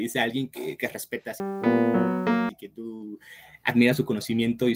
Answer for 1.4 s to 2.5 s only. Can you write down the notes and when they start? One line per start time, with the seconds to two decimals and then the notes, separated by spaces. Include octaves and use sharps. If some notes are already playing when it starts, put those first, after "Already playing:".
Already playing: G3
1.63 A#2 B3
1.94 F#3
2.27 A#3